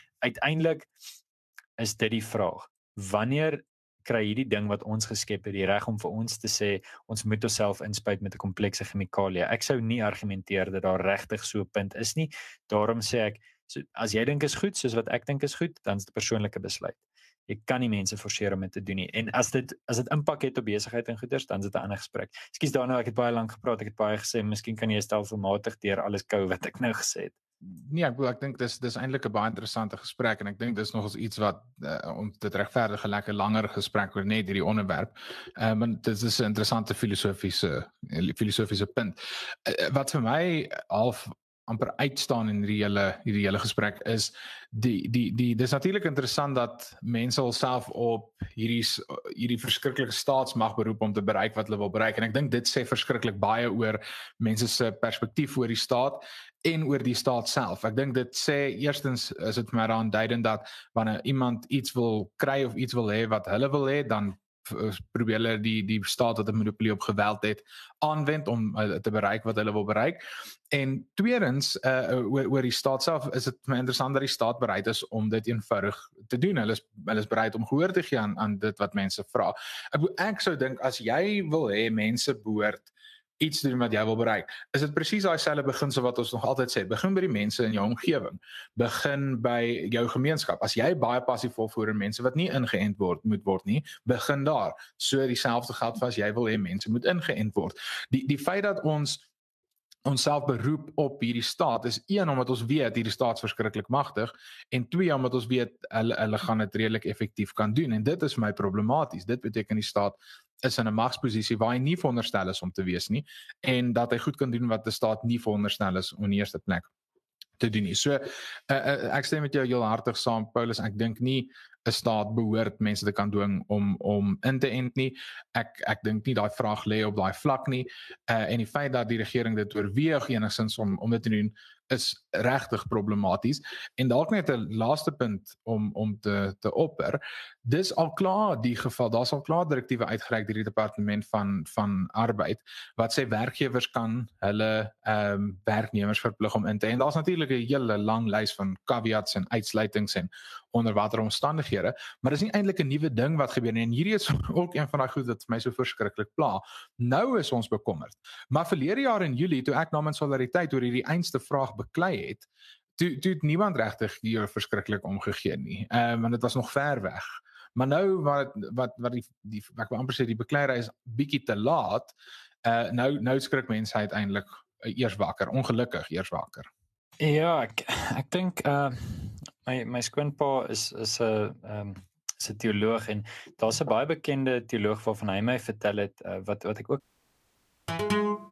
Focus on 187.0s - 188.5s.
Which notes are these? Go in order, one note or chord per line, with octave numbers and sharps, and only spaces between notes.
E3
G#3
G#3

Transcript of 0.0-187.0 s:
uiteindelik is dit die vraag. Wanneer kry hierdie ding wat ons geskep het die reg om vir ons te sê ons moet onsself inspuit met 'n komplekse chemikalie. Ek sou nie argumenteer dat daar regtig so 'n punt is nie. Daarom sê ek so, as jy dink is goed soos wat ek dink is goed, dan is dit 'n persoonlike besluit. Jy kan nie mense forceer om dit te doen nie. En as dit as dit impak het op besigheid en goederes, dan is dit 'n ander gesprek. Ekskuus daarna, ek het baie lank gepraat. Ek het baie gesê, miskien kan jy stelselmatig deur alles kou wat ek nou gesê het nee, ek ek dink dis dis eintlik 'n baie interessante gesprek en ek dink dis nogals iets wat uh, om dit regverdige lekker langer gesprek oor net hierdie onderwerp. Ehm um, dit is 'n interessante filosofiese filosofiese punt. Uh, wat vir my half amper uitstaan in hierdie hele hierdie hele gesprek is die die die dis natuurlik interessant dat mense alself op hierdie hierdie verskriklike staatsmag beroep om te bereik wat hulle wil bereik en ek dink dit sê verskriklik baie oor mense se perspektief oor die staat en oor die staat self. Ek dink dit sê eerstens is dit vir my dan duidend dat wanneer iemand iets wil kry of iets wil hê wat hulle wil hê, dan probeer hulle die die staat wat 'n monopolie op geweld het aanwend om uh, te bereik wat hulle wil bereik. En tweedens uh oor, oor die staat self is dit my interessant dat die staat bereid is om dit eenvoudig te doen. Hulle is hulle is bereid om gehoor te gee aan aan dit wat mense vra. Ek ek sou dink as jy wil hê mense behoort iets doen wat jy wil bereik. Is dit presies daai selfde beginsel wat ons nog altyd sê, begin by die mense in jou omgewing. Begin by jou gemeenskap. As jy baie passief volvoer en mense wat nie ingeënt word moet word nie, begin daar. So dieselfde geld vir as jy wil hê mense moet ingeënt word. Die die feit dat ons ons self beroep op hierdie staat is een omdat ons weet hierdie staat verskriklik magtig en twee omdat ons weet hulle hulle gaan dit redelik effektief kan doen en dit is my problematies dit beteken die staat is in 'n magsposisie waar hy nie veronderstel is om te wees nie en dat hy goed kan doen wat die staat nie veronderstel is om in eerste plek te doen nie. So uh, uh, ek stem met jou heel hartig saam Paulus. Ek dink nie 'n staat behoort mense te kan dwing om om in te ent nie. Ek ek dink nie daai vraag lê op daai vlak nie. Uh, en die feit dat die regering dit oorweeg enigstens om om dit te doen is regtig problematies. En dalk net 'n laaste punt om om te te opper. Dis al klaar die geval daar's al klaar direktiewe uitgereik deur die departement van van arbeid wat sê werkgewers kan hulle ehm um, werknemers verplig om in te en daar's natuurlik 'n hele lang lys van caveats en uitsluitings en onder watter omstandighede maar dis nie eintlik 'n nuwe ding wat gebeur nie. En hierdie is ook een van daai goed wat vir my so verskriklik pla. Nou is ons bekommerd. Maar verlede jaar in Julie toe ek namens solidariteit oor hierdie einste vraag beklei het, toe toe het niemand regtig hier verskriklik omgegee nie. Ehm um, want dit was nog ver weg. Maar nou wat wat wat die die ek wil amper sê die bekleierery is bietjie te laat. Uh nou nou skrik mense uiteindelik uh, eers wakker, ongelukkig eers wakker. Ja, ek ek dink uh my my skoonpa is is 'n ehm um, se teoloog en daar's 'n baie bekende teoloog waarvan hy my vertel het uh, wat wat ek ook